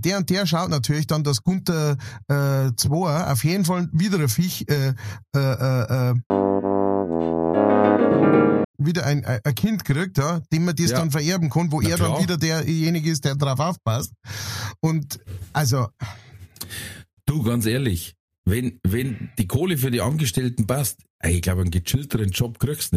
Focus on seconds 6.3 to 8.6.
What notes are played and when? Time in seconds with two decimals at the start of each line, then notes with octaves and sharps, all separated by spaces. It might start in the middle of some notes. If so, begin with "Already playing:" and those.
Already playing: G2 B3 D#4
6.62 G2
7.08 E2
7.53 G#2 C#4 E4
7.69 B3 D#4
7.84 B3 D#4
7.99 G#2 A#3 C#4
8.11 C#3 E3
8.22 D#3 G3
8.33 G3 A#3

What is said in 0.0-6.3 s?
Der und der schaut natürlich dann, dass Gunther äh, Zwoer auf jeden Fall wieder ein Viech äh, äh, äh, äh